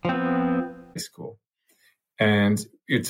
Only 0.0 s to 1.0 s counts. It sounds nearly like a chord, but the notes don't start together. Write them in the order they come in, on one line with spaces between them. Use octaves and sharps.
F3 C4 B3